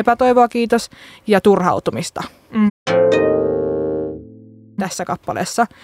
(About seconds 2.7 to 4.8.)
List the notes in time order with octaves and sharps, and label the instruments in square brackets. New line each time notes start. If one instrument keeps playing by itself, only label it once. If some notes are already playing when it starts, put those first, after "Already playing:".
[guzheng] A2 F3 C4
[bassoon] D#2 [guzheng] D#4 D#5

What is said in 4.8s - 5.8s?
tässä kappaleessa.